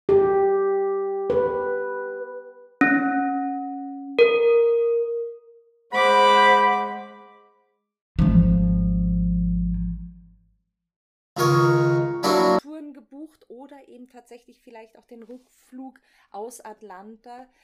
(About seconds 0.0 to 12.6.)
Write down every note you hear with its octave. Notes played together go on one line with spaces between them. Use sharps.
G4
B4
C#4
A#4
G#3 C5 F#5 B5 D6
G#1 F3
C#2 D#3 A#4 C#5
F#3 A#3 D4 E4 F#4